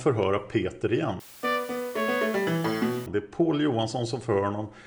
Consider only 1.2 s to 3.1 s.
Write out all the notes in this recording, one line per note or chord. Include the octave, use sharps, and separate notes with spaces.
B3 D5
B3
A3 C#5
B3
A3
G3
E3
A2
B2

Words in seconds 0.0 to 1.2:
förhöra Peter igen.